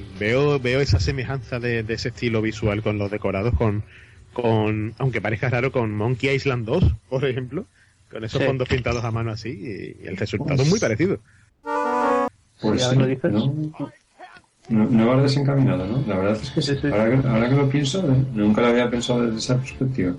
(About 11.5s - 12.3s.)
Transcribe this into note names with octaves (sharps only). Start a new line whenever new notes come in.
D4 A#4
B4
B3 A#4
B4
C#4 A#4
B4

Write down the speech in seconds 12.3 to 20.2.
Pues Ya sí, lo dices. ¿no? No, no vas desencaminado, ¿no? La verdad es que Sí, sí. Ahora, que, ahora que lo pienso, eh, nunca lo había pensado desde esa perspectiva.